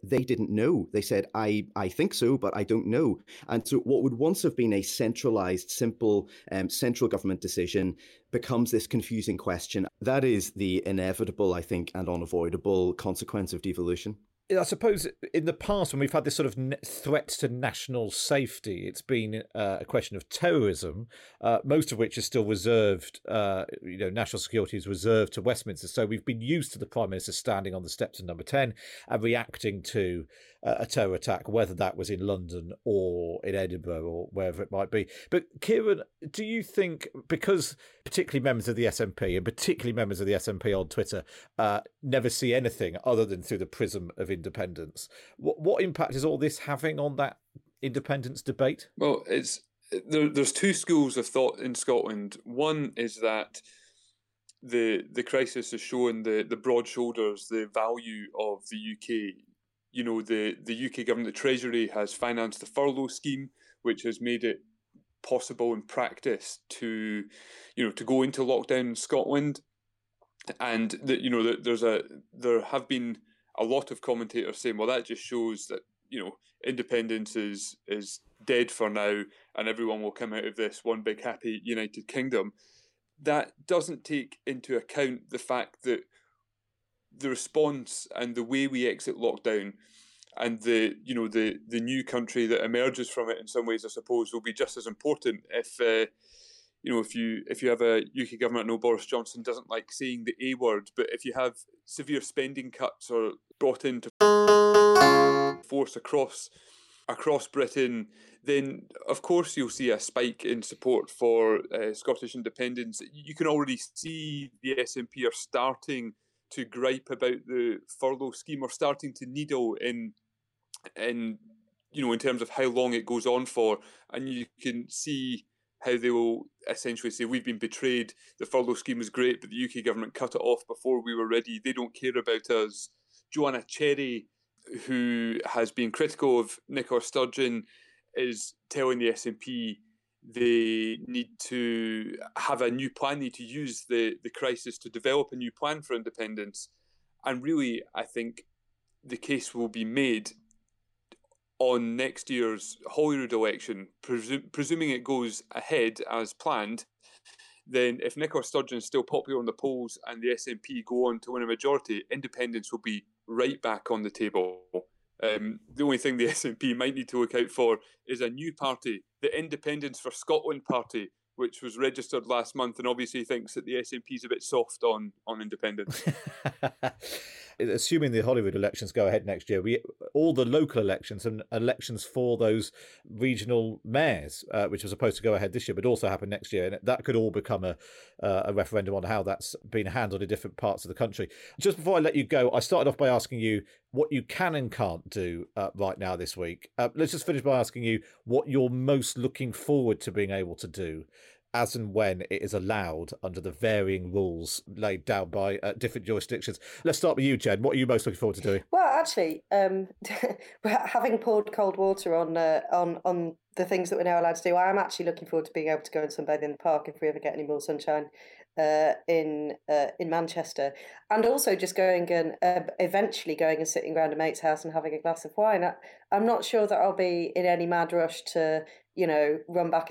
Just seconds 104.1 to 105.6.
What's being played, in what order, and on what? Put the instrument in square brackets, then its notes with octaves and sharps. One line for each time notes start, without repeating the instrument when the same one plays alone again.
[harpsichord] G#3
G#3
G#3
F#4
C#3 F4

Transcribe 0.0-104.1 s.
They didn't know. They said, I, I think so, but I don't know. And so what would once have been a centralized, simple um, central government decision becomes this confusing question. That is the inevitable, I think, and unavoidable consequence of devolution. I suppose in the past, when we've had this sort of threat to national safety, it's been uh, a question of terrorism, uh, most of which is still reserved. Uh, you know, national security is reserved to Westminster. So we've been used to the Prime Minister standing on the steps of Number 10 and reacting to uh, a terror attack, whether that was in London or in Edinburgh or wherever it might be. But Kieran, do you think, because particularly members of the SNP and particularly members of the SNP on Twitter uh, never see anything other than through the prism of independence. What, what impact is all this having on that independence debate? Well, it's there, there's two schools of thought in Scotland. One is that the the crisis has shown the, the broad shoulders, the value of the UK. You know, the, the UK government, the Treasury has financed the furlough scheme, which has made it possible in practice to, you know, to go into lockdown in Scotland, and that you know that there's a there have been a lot of commentators saying, well, that just shows that you know independence is is dead for now, and everyone will come out of this one big happy United Kingdom. That doesn't take into account the fact that the response and the way we exit lockdown and the you know the the new country that emerges from it in some ways I suppose will be just as important if uh, you know, if you if you have a UK government, I know Boris Johnson doesn't like saying the A word, but if you have severe spending cuts or brought into